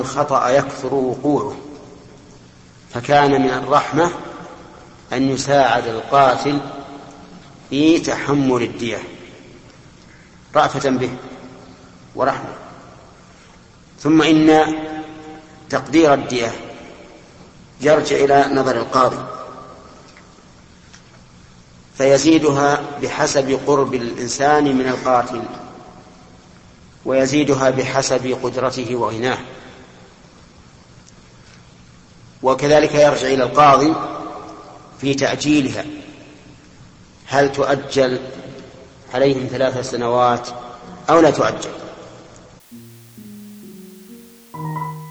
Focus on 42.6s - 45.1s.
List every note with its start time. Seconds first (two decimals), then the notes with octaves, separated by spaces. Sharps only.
42.71 A#2
43.17 G#3
43.63 F#3
44.09 A#3
44.54 D#3 B5
44.65 A#5
44.76 B5